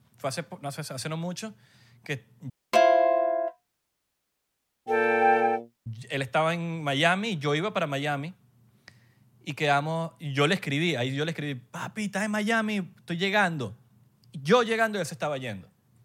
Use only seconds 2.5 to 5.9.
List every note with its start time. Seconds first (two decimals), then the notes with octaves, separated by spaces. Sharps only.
2.73 E4 F4 C5
4.88 A#2 A4 G5